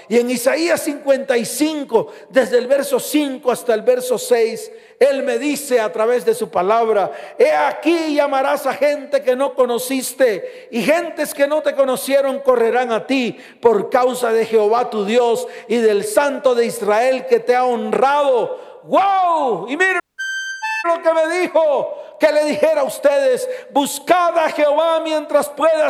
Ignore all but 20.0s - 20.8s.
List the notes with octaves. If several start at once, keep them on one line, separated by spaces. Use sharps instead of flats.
G6
A5